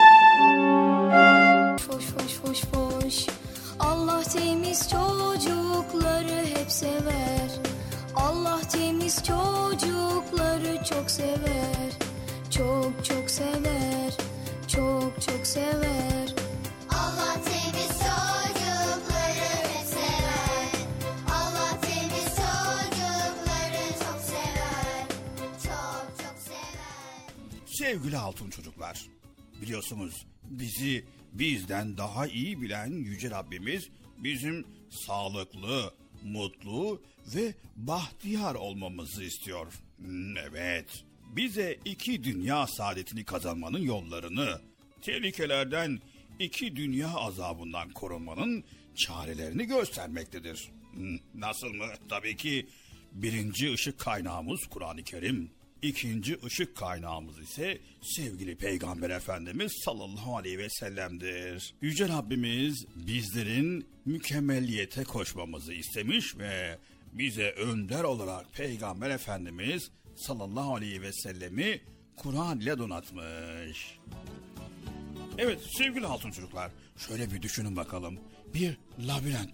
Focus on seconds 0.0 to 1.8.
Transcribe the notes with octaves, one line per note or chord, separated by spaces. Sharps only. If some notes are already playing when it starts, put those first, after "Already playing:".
Already playing: A5
G3 C#4
F5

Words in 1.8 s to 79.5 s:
foş foş foş foş. Allah temiz çocukları hep sever. Allah temiz çocukları çok sever. Çok çok sever. Çok çok sever Sevgili altın çocuklar, biliyorsunuz bizi bizden daha iyi bilen Yüce Rabbimiz bizim sağlıklı, mutlu ve bahtiyar olmamızı istiyor. Hmm, Evet, bize iki dünya saadetini kazanmanın yollarını, tehlikelerden, iki dünya azabından korunmanın çarelerini göstermektedir. Hmm, Nasıl mı? Tabii ki birinci ışık kaynağımız Kur'an-ı Kerim. İkinci ışık kaynağımız ise sevgili Peygamber Efendimiz sallallahu aleyhi ve sellem'dir. Yüce Rabbimiz bizlerin mükemmelliyete koşmamızı istemiş ve bize önder olarak Peygamber Efendimiz sallallahu aleyhi ve sellemi Kur'an ile donatmış. Evet sevgili altın çocuklar şöyle bir düşünün bakalım. Bir labirent